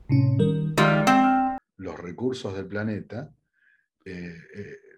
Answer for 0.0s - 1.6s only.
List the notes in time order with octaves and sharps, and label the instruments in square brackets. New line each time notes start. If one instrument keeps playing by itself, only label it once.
[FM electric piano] A2 C3 C#4
D#3 G3 A#4
[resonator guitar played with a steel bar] D#3 G3 F4 [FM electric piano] F3 G#3
[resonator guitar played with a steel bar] C4
[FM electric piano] F6